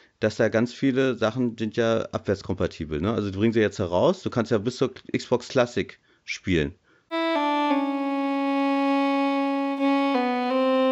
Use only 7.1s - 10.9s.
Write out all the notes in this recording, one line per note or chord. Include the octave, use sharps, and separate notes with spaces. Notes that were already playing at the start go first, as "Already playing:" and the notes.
Already playing: E4
D4
C#4
C#4
B3
C4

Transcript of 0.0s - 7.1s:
dass da ganz viele Sachen sind ja abwärtskompatibel. Ne? Also du bringst sie jetzt heraus, du kannst ja bis zur Xbox Classic spielen.